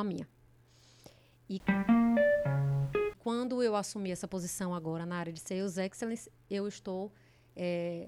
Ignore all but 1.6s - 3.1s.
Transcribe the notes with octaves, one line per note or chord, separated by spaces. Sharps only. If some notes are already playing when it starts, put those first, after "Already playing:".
G3
A#3
D5
C#3
G#4